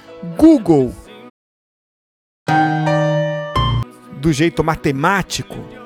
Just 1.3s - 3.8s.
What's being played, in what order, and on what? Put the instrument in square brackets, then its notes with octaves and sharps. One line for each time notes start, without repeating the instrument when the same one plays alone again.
[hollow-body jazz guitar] D#3 [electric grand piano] F#5 G5
[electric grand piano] D5 A#5
[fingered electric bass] A#1 A#2 D3 [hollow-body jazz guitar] C6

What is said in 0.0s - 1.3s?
Google,